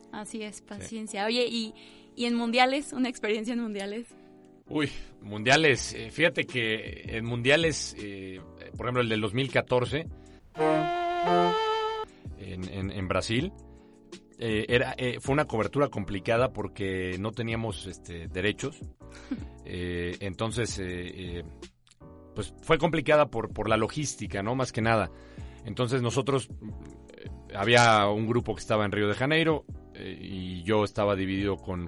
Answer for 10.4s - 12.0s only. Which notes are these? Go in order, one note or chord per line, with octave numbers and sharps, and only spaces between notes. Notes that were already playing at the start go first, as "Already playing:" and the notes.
D#3 F4
F3 A4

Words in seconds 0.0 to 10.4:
Así es, paciencia. Oye, y, y en mundiales, una experiencia en mundiales. Uy, mundiales. eh, fíjate que en mundiales, eh, por ejemplo, el del 2014